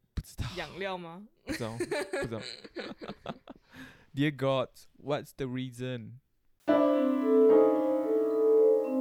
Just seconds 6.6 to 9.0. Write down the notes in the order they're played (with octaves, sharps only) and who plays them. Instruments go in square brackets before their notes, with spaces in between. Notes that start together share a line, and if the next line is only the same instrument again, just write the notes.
[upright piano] D4 E4 [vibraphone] C5
[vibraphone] C4
A4
[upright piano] C#4 D#4 [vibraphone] C5
[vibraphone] E4
A4
A4
C5
C4